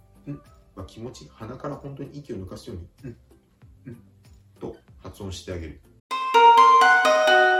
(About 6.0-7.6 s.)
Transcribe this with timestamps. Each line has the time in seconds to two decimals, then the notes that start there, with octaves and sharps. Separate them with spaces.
6.11 C5
6.34 A#4
6.57 C6
6.81 F#5
7.05 D#5
7.27 F#4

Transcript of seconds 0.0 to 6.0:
り。んは気持ち、鼻から本当に息を抜かすように、ん、んと発音してあげる。